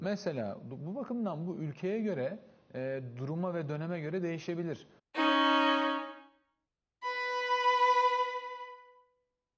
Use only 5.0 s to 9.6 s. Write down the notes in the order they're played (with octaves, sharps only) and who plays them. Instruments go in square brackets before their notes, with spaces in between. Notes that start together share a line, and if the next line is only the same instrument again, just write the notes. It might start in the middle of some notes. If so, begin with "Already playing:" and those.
[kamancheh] C#4 D#4
[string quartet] B4 B5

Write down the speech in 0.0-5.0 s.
Mesela bu bakımdan bu ülkeye göre e, duruma ve döneme göre değişebilir.